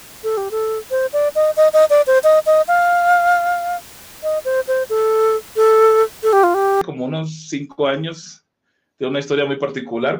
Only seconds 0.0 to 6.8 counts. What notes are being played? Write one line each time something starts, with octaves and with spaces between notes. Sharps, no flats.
A4
G4
A4
C5
D5
D#5
D#5
D#5
D5
C5
D#5
D#5
F5
D#5
C5
C5
A4
A4
A4
G4
F4
G4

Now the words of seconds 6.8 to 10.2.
como unos cinco años, de una historia muy particular,